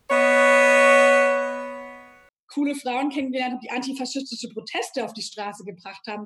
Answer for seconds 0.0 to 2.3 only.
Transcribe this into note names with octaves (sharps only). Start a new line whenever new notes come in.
B3 C#5 D#5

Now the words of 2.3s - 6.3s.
coole Frauen kennengelernt habe, die antifaschistische Proteste auf die Straße gebracht haben.